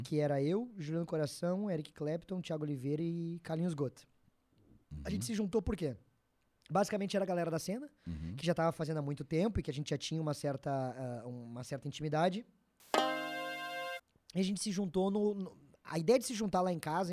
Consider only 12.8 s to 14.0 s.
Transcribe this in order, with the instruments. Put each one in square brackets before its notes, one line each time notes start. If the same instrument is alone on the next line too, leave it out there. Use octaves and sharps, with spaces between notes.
[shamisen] D#3 C4 [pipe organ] C5 F5